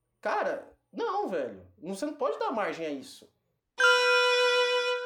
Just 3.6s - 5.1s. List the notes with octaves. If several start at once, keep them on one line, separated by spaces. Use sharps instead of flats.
B4 F6 G6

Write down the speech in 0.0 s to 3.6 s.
cara, não, velho. Você não pode dar margem a isso.